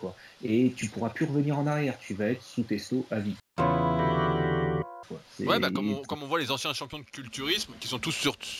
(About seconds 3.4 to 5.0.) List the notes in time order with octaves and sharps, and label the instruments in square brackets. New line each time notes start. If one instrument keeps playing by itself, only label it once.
[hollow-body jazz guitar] E2 C#3 [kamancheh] E4 [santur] F4 B4 C#5
[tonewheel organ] D3 F#4 G4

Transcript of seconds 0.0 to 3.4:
quoi. Et tu pourras plus revenir en arrière. Tu vas être sous testo à vie.